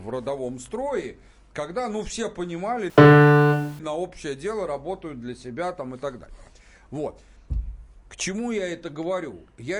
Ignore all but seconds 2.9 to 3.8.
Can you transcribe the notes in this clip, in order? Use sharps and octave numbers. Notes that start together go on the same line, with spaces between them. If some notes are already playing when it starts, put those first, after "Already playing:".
D3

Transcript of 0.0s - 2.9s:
в родовом строе, когда, ну, все понимали,